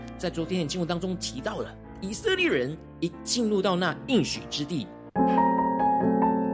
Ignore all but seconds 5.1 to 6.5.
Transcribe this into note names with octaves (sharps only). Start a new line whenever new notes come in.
F#3 A3 C4 G#5
A#5
A#5
G#5
F#3 A3 C4 G#5
A5